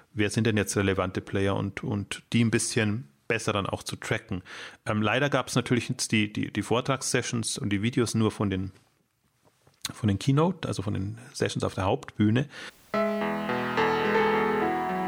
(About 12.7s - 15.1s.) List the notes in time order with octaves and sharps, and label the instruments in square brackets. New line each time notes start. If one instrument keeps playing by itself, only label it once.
[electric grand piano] G#3 [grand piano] E5
[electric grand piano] E2
B2
[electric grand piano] E2 [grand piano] A4
[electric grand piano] G#3
[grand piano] A4
G#4
[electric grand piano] E2
[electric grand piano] E4 [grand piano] F#4
[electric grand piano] F#3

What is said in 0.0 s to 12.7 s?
wer sind denn jetzt relevante Player und, und die ein bisschen besser dann auch zu tracken. Ähm, leider gab es natürlich jetzt die, die, die Vortragssessions und die Videos nur von den von den Keynote, also von den Sessions auf der Hauptbühne,